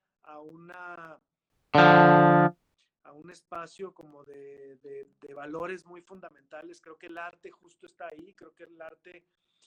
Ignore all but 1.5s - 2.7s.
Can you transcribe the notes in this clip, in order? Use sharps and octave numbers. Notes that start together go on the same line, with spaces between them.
D3 F3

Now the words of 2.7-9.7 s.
a un espacio como de, de, valores muy fundamentales, creo que el arte justo está ahí, creo que el arte,